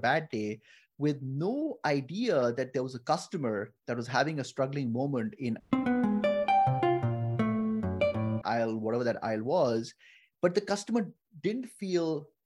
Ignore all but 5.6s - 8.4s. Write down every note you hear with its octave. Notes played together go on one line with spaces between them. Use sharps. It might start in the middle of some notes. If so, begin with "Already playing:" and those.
C4
B3
G#3
D5
G5
C3
F4
A#2
A3
F#2
D5
A2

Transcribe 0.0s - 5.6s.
bad day with no idea that there was a customer that was having a struggling moment in